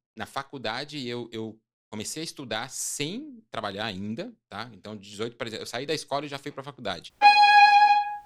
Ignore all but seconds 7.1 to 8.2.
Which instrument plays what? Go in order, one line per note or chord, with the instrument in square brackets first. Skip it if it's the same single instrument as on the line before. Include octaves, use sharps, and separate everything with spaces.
[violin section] G#5